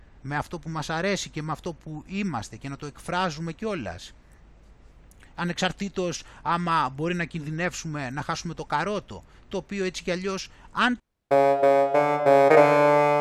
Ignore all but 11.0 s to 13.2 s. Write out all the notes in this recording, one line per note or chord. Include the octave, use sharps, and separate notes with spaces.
C#3
C#3
D3
C#3
D#3
D3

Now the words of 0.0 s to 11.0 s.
με αυτό που μας αρέσει και με αυτό που είμαστε και να το εκφράζουμε κιόλας. Ανεξαρτήτως άμα μπορεί να κινδυνεύσουμε να χάσουμε το καρότο, το οποίο έτσι κι αλλιώς αν